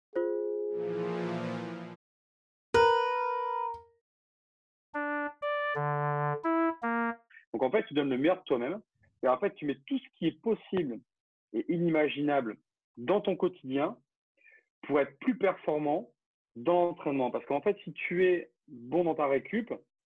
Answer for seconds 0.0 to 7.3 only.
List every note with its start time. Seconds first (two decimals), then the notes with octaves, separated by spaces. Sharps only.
0.16 F4 G#4 C5
0.69 A#2 E3 F3
2.74 A#4 B4
4.94 D4
5.42 D5
5.75 D3
6.44 E4
6.82 A#3